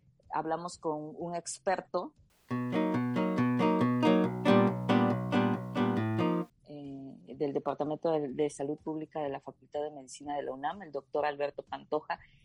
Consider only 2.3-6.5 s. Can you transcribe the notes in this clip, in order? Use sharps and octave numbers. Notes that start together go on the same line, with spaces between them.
B2
F#3 A#3 D#4
B2
F#3 A#3 D#4
B2
F#3 A#3 D#4
B2
F#3 A#3 D#4
B1
A#2 G3 B3 D4
B1
A#2 G3 B3 D4
B1
A#2 G3 B3 D4
B1
A#2 G3 B3 D4
A2
F3 A#3 D#4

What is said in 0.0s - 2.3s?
Hablamos con un experto